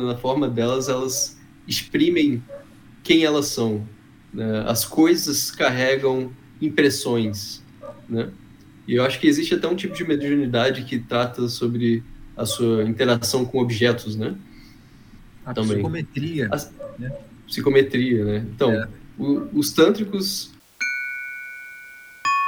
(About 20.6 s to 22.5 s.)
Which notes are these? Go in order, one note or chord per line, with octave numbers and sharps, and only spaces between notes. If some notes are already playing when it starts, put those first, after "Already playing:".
F#6 C#7 D7
C#6 A6 D#7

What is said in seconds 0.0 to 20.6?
na forma delas, elas exprimem quem elas são. Né? As coisas carregam impressões, né? E eu acho que existe até um tipo de mediunidade que trata sobre a sua interação com objetos, né? A Também. psicometria. A, né? Psicometria, né? Então, é. o, os tântricos